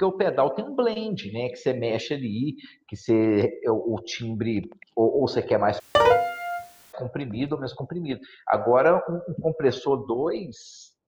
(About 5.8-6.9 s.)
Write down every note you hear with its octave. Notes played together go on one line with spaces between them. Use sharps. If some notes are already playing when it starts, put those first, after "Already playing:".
D5
A#4
B4
F5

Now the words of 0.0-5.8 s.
o pedal tem um blend, né? Que você mexe ali, que você o, timbre ou, ou, você quer mais